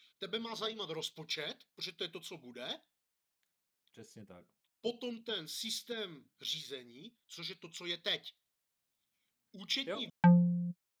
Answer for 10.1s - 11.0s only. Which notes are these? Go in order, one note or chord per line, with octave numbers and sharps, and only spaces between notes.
F3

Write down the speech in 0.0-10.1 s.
Tebe má zajímat rozpočet, protože to je to, co bude. Přesně tak. Potom ten systém řízení, což je to, co je teď. Účetní Jo.